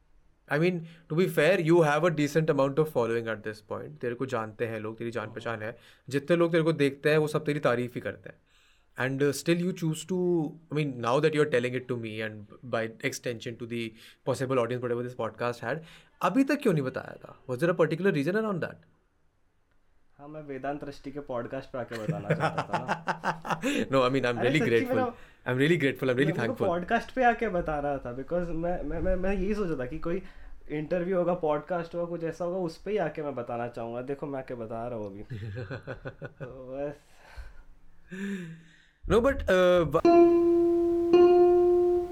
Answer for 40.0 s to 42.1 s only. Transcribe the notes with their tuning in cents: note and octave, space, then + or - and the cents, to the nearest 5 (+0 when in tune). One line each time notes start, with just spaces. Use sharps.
F4 -35
F4 +20